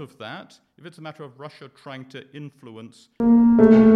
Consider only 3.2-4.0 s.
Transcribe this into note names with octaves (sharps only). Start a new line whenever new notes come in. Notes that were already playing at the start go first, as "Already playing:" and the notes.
Already playing: A#3
A3